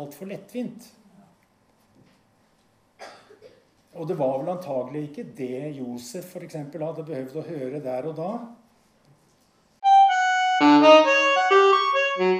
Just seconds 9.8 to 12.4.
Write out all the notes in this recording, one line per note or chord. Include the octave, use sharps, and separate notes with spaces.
G5
F#5
D3
D#4
C#5
F#5
G4
C#6
C#5
F#3